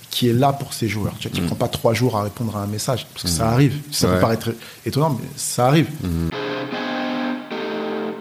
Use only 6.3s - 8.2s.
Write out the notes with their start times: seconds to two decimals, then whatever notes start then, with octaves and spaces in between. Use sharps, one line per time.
6.32 C3 D4 E4 G#4 C5
6.72 B3 D4 C5 D#5 G5 G#5
7.51 A3 D#4 G4